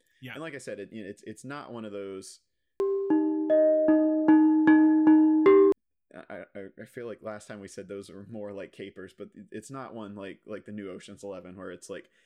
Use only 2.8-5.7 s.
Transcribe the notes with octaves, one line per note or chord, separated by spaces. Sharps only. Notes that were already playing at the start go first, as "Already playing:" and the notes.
Already playing: G4
D#4
D#5
D#4
D#4
D#4
D#4
G4